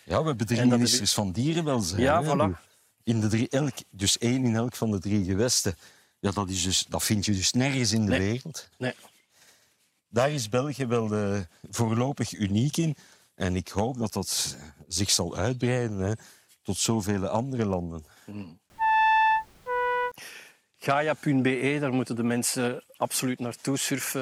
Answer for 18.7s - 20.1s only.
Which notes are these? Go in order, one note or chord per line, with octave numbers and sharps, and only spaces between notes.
A5
B4